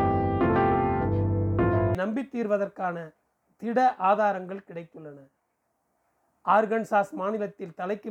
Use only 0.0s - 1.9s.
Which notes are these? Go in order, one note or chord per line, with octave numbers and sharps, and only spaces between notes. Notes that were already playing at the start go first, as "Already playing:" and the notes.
Already playing: G1 F2 E3 A3 G4
E2 C3 F3 A3 F4
A4
G4
A4
G1 G2 E3
A1 G2 F3 A3 F4
E4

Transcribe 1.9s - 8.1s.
நம்பி தீர்வதற்கான திட ஆதாரங்கள் கிடைத்துள்ளன. ஆர்கன்சாஸ் மாநிலத்தில் தலைக்கு